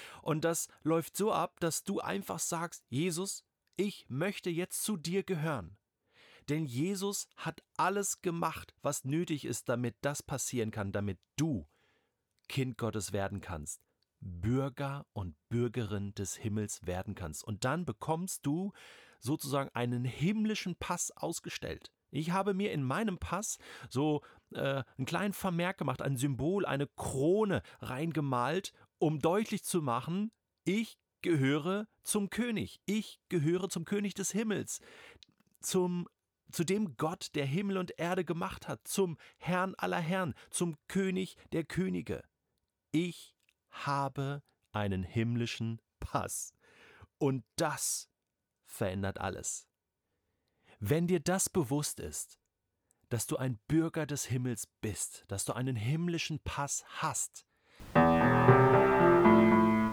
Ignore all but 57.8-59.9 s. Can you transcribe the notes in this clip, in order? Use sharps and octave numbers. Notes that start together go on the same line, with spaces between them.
E2
E1
C3
C2
F3
A2
A2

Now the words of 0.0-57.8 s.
und das läuft so ab, dass du einfach sagst, Jesus, ich möchte jetzt zu dir gehören. Denn Jesus hat alles gemacht, was nötig ist, damit das passieren kann, damit du Kind Gottes werden kannst. Bürger und Bürgerin des Himmels werden kannst. Und dann bekommst du sozusagen einen himmlischen Pass ausgestellt. Ich habe mir in meinem Pass so äh, einen kleinen Vermerk gemacht, ein Symbol, eine Krone reingemalt, um deutlich zu machen, ich gehöre zum König. Ich gehöre zum König des Himmels, zum zu dem Gott, der Himmel und Erde gemacht hat, zum Herrn aller Herren, zum König der Könige. Ich habe einen himmlischen Pass. Und das verändert alles. Wenn dir das bewusst ist, dass du ein Bürger des Himmels bist, dass du einen himmlischen Pass hast,